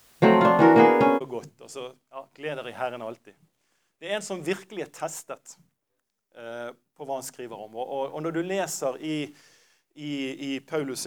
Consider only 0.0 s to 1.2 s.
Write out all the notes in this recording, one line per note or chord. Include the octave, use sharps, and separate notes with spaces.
F3 F#3 A3 C4
D4 F4
E3 F#4 A#4
A#3 B3 G#4
C#4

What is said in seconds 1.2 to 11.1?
og godt. Og så ja, gleder i Herren alltid. Det er en som virkelig er testet eh, på hva han skriver om. Og, og, og når du leser i, i, i Paulus